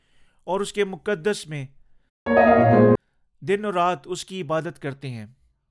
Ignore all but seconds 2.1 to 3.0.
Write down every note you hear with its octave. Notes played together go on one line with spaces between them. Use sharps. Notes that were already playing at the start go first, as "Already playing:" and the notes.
A#3 C#5
D#5
A#3
F5
A#2 C#5
G#3 C5